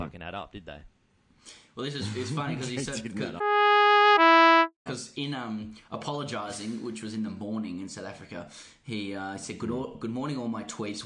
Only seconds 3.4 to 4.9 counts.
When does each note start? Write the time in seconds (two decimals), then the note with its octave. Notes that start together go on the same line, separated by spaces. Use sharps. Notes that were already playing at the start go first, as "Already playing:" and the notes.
Already playing: G#4
4.18 E4